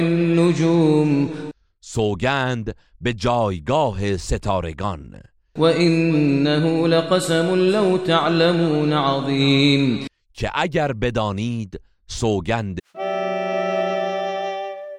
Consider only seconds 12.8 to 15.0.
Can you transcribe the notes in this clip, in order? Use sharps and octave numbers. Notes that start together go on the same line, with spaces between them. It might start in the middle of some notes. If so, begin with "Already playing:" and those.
F#3 G4 D5 E5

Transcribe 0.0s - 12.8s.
النجوم. سوگند به جایگاه ستارگان. وإنه لقسم لو تعلمون عظيم که اگر بدانید سوگند